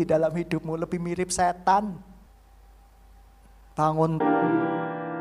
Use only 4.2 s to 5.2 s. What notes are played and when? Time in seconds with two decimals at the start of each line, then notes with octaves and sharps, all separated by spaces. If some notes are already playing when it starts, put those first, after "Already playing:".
Already playing: E3 A#3 D4 G4 A#4
4.42 E3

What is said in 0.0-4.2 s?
di dalam hidupmu lebih mirip setan. Bangun